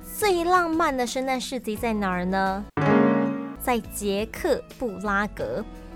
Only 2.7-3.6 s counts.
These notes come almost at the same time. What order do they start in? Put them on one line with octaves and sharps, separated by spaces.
D3 C#4 G#3 A#3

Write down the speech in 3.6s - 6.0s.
在捷克布拉格。